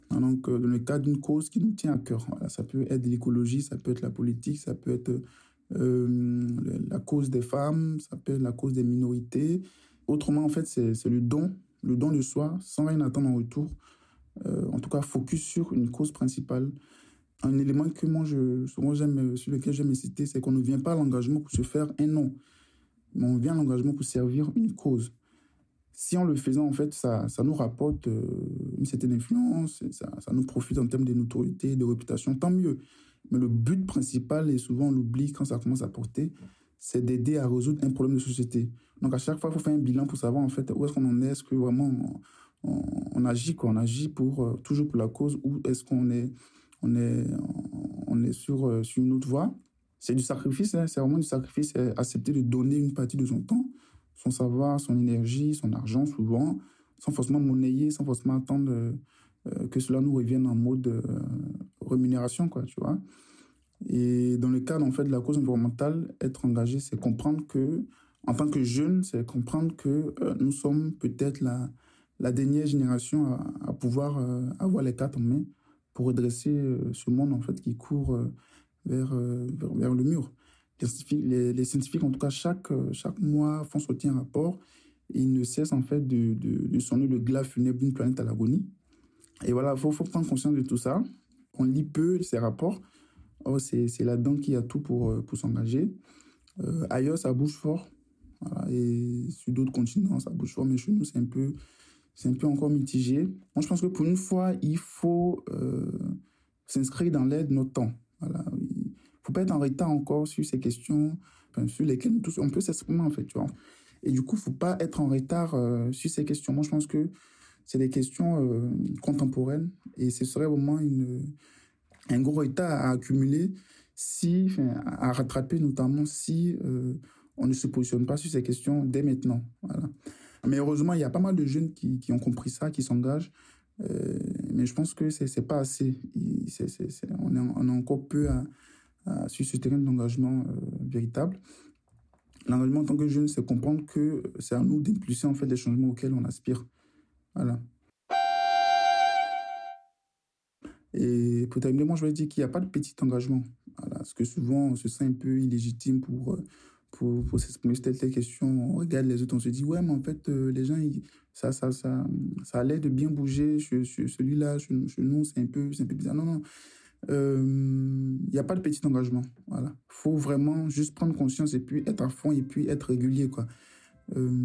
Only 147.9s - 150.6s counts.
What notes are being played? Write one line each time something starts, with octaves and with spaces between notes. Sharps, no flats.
F5 G5